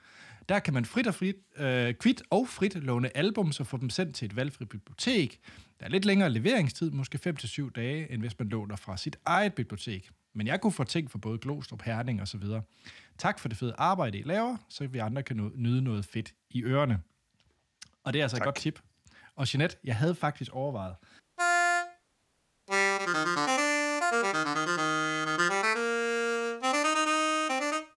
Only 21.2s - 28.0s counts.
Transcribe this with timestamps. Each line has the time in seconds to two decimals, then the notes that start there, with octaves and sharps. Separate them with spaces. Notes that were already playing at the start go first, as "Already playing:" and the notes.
21.40 F4
22.71 G3
22.98 G3
23.06 F3
23.14 D#3
23.25 F3
23.36 D3
23.47 C4
23.58 D4
24.01 F4
24.11 A#3
24.23 G3
24.33 D#3
24.45 D3
24.55 D#3
24.66 F3
24.77 D#3
25.25 D#3
25.38 F3
25.50 G3
25.63 A3
25.75 A#3
26.63 C4
26.73 D4
26.84 D#4
26.94 D#4
27.06 D#4
27.49 C4
27.60 D4
27.72 D#4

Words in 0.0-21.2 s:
Der kan man frit og frit, øh, kvit og frit låne albums og få dem sendt til et valgfrit bibliotek. Der er lidt længere leveringstid, måske 5-7 dage, end hvis man låner fra sit eget bibliotek. Men jeg kunne få ting for både Glostrup, Herning og så videre. Tak for det fede arbejde, I laver, så vi andre kan nyde noget fedt i ørerne. Og det er altså tak. et godt tip. Og Jeanette, jeg havde faktisk overvejet,